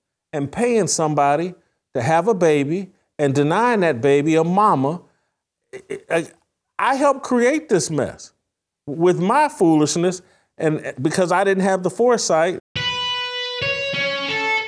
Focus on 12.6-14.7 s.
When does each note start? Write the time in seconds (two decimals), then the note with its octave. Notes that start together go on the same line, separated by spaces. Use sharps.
12.76 B4
13.62 C#5
13.94 C#4
14.29 A4